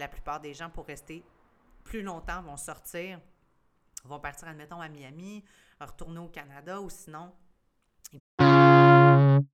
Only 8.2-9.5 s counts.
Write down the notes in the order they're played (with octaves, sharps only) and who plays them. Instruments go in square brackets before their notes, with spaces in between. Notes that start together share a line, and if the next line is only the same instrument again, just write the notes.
[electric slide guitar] C#3 [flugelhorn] F4